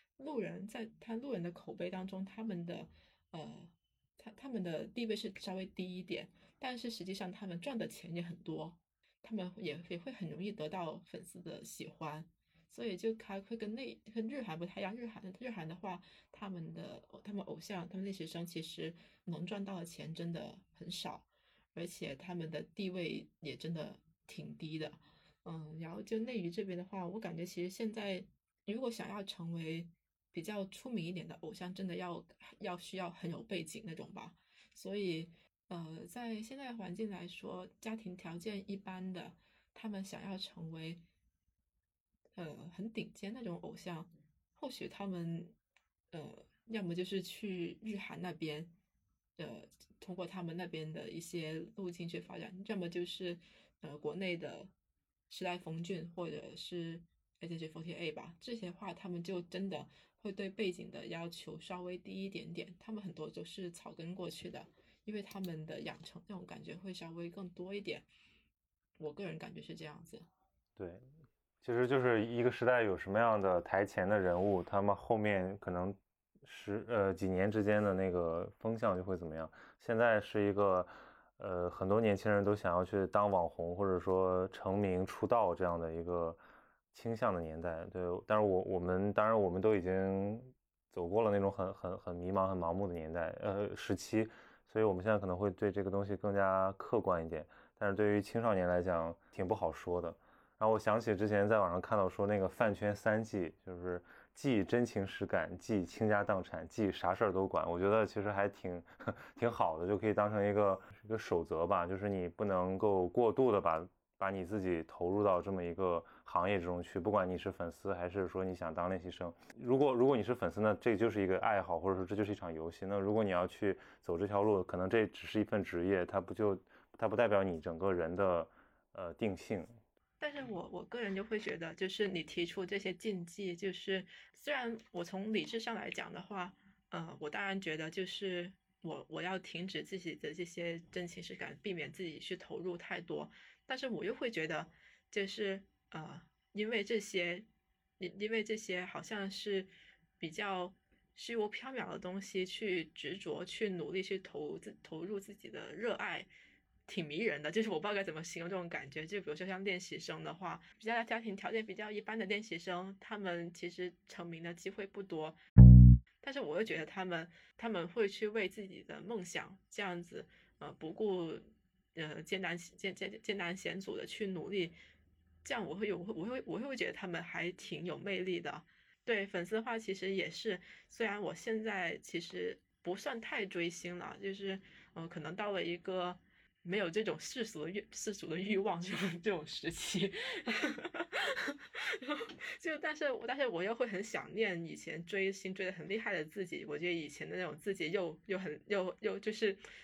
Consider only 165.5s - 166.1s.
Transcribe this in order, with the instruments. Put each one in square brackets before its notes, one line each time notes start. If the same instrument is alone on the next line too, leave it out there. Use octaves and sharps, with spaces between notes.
[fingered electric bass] B1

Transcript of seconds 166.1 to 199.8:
但是我又觉得他们他们会去为自己的梦想这样子，呃，不顾呃艰难艰艰艰难险阻的去努力，这样我会有我会我会我会觉得他们还挺有魅力的。对粉丝的话，其实也是，虽然我现在其实不算太追星了，就是嗯，可能到了一个。没有这种世俗的欲世俗的欲望，这种这种时期，就但是但是我又会很想念以前追星追的很厉害的自己。我觉得以前的那种自己又又很又又就是